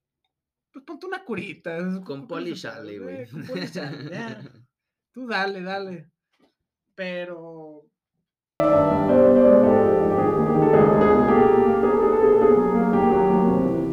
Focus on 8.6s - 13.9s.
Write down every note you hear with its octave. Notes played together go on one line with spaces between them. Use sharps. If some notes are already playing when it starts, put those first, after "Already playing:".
Already playing: D#3 D5 E5
G2
G3
B2 C5 D5
B2
C5 D5
G#3
G#2 G4 A4
F3
G#2
G4
D#3 G#4
D#2
G4
D#3
A4
C#2 G#4
C#2
G#4
B2
A#3 G4 A4
A#2
A#3
B3 G#4
A4
B3 G#4
A4
B2 G#4
A4
A#3 G#4
F#3
A#3
D#2 G4
F#3
D#2
C3
E3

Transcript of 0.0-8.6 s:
pues ponte una curita. Con Poli Charlie, güey. Eh, Con Poli Charlie, ya. Tú dale, dale. Pero